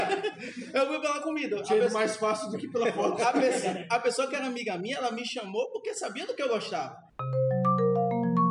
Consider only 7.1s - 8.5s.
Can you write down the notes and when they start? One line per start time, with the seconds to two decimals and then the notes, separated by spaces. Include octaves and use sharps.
7.19 C3
7.33 C5
7.51 F#3
7.65 D6
7.78 A#4
7.96 F5
8.11 A#3
8.23 F3
8.37 C#6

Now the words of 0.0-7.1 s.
Eu fui pela comida. Tinha pessoa- mais fácil do que pela foto a pessoa, a pessoa que era amiga minha, ela me chamou porque sabia do que eu gostava.